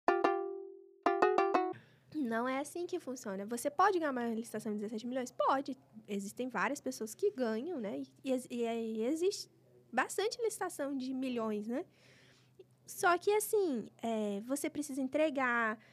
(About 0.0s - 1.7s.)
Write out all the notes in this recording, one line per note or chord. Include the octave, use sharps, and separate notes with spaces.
F4 G4
F4 G4
F4 G4
F#4 G#4
F4 G4
E4 F#4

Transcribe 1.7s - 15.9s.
não é assim que funciona. Você pode ganhar uma licitação de 17 milhões? Pode. Existem várias pessoas que ganham, né? E, e, e existe bastante licitação de milhões, né? Só que, assim, é, você precisa entregar.